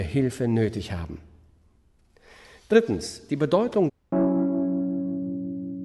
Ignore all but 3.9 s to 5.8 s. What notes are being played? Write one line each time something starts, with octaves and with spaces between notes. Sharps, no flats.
F#3 C#4 E4